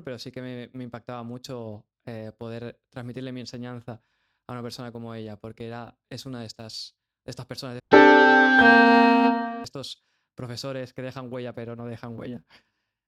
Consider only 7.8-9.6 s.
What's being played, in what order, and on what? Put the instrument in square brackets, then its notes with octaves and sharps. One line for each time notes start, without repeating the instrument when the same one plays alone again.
[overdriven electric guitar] C4 [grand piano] D4 G4 A4 [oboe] G5
[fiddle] A#3 [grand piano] G6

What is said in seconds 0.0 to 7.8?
pero sí que me, me impactaba mucho eh, poder transmitirle mi enseñanza a una persona como ella, porque era, es una de estas, de estas personas, de